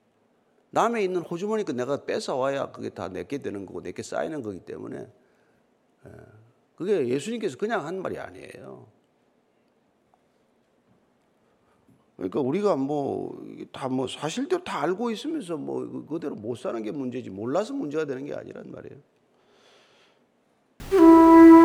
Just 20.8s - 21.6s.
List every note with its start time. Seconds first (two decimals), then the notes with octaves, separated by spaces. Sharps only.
20.92 G4
20.99 E4